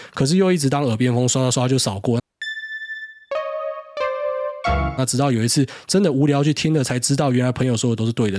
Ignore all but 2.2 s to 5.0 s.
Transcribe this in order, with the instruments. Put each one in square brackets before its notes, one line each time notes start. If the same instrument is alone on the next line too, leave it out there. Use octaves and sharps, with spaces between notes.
[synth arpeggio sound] A6
C#5 D#5
C5 D5
C#2 F#2 E3 E5 F5 C#6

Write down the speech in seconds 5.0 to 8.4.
那直到有一次真的无聊去听了，才知道原来朋友说的都是对的。